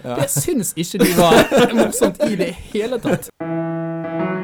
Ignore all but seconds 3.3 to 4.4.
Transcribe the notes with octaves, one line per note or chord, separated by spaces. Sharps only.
E3
E3
F#3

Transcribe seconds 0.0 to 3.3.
Ja. Det syns ikke de var morsomt i det hele tatt.